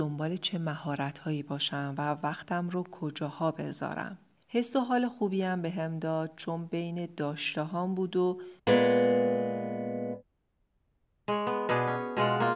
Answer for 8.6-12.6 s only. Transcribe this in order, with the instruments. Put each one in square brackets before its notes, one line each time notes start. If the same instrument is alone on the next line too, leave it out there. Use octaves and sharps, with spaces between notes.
[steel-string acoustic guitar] A#2 G#3 B3
[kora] G#3 C#5
B3
B2 B3 D4 G#4
C#4
B2 G#3 F4 F#5
A#3 F4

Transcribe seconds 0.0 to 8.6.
دنبال چه مهارت هایی باشم و وقتم رو کجاها بذارم. حس و حال خوبی هم به هم داد چون بین داشته هام بود و